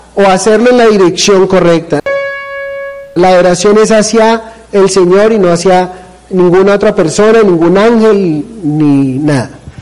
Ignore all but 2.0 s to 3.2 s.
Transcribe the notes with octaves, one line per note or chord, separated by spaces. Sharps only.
C#5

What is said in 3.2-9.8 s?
La adoración es hacia el Señor y no hacia ninguna otra persona, ningún ángel, ni nada.